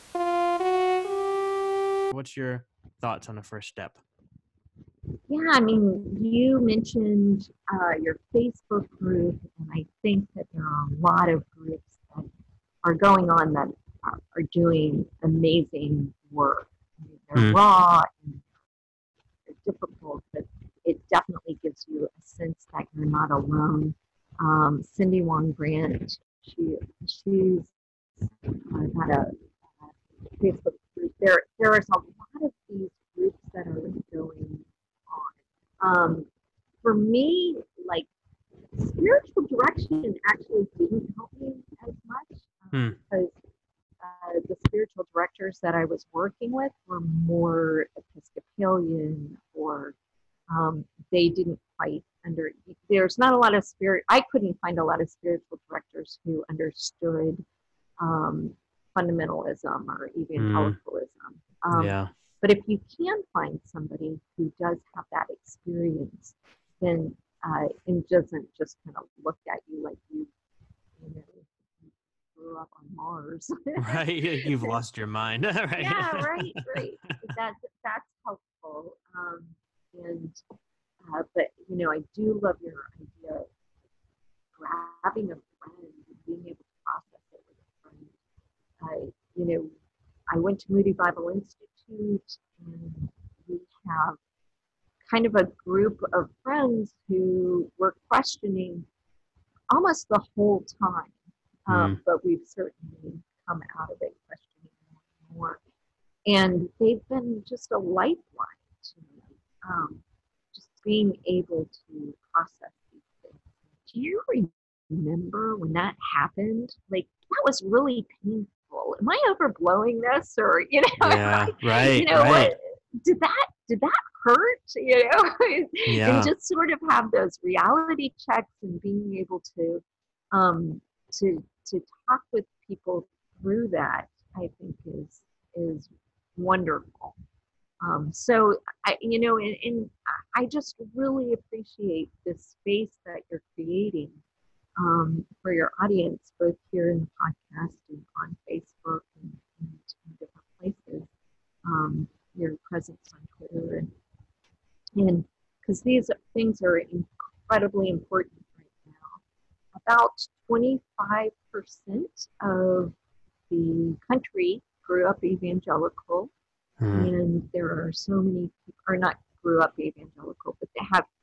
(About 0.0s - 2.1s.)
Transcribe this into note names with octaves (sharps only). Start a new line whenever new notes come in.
F4
F#4
G4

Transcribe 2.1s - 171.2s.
What's your thoughts on the first step? Yeah, I mean, you mentioned uh, your Facebook group, and I think that there are a lot of groups that are going on that are, are doing amazing work. I mean, they're mm. raw and they're difficult, but it definitely gives you a sense that you're not alone. Um, Cindy Wang Brandt she she's got a, a Facebook group. There there is a lot of these groups that are going on. Um, for me, like spiritual direction actually didn't help me as much um, Hmm. because uh, the spiritual directors that I was working with were more Episcopalian or um, they didn't quite under there's not a lot of spirit i couldn't find a lot of spiritual directors who understood um, fundamentalism or evangelicalism um, yeah. but if you can find somebody who does have that experience then uh, and doesn't just kind of look at you like you you know you grew up on mars Right. You've lost your mind. right. yeah, right, right. That's that's helpful. Um, and uh, but you know, I do love your idea of grabbing a friend and being able to process it with a friend. I, you know, I went to Moody Bible Institute, and we have kind of a group of friends who were questioning almost the whole time. Um, But we've certainly come out of it questioning more and more. And they've been just a lifeline to me. Um, just being able to process these things. Do you remember when that happened? Like, that was really painful. Am I overblowing this? Or, you know, Yeah. Right. you know right. what? Did that did that hurt? You know, Yeah. and just sort of have those reality checks and being able to um, to to talk with people through that, I think is is wonderful. Um, so I, you know, and, and I just really appreciate the space that you're creating um, for your audience, both here in the podcast and on Facebook and, and in different places. Um, your presence on Twitter and and because these things are incredibly important right now. About 25% of the country grew up evangelical, Hmm. and there are so many people, or not grew up evangelical, but they have,